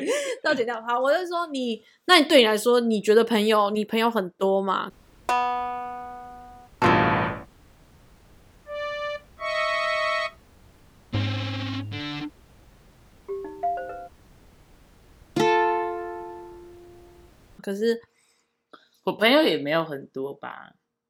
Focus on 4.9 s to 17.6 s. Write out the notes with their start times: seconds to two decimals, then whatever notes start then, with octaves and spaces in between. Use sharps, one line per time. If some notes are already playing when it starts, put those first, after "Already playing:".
5.29 B3
6.82 A1 G2 B2 A#3 F4 A4
8.67 D5
9.40 D#5 E5 C#6
11.14 G#2 C4 C#4
11.92 D3
13.29 G4
13.44 D#4
13.63 F5
13.77 C5
13.89 B4
15.36 F4 A4